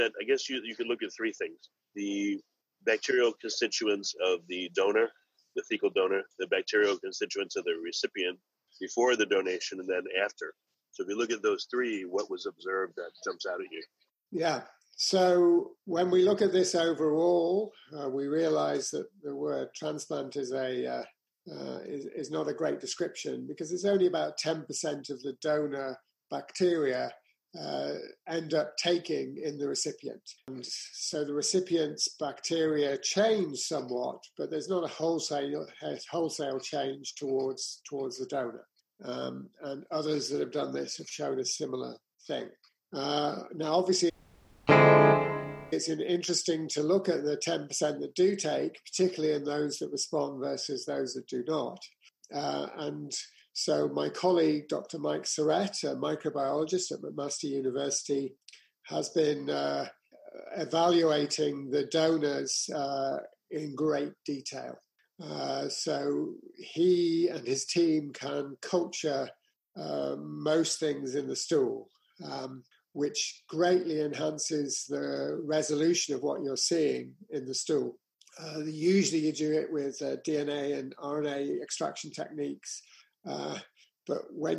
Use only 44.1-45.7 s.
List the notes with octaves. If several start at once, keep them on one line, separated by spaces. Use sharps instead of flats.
D3 F3 G#3 C4 E4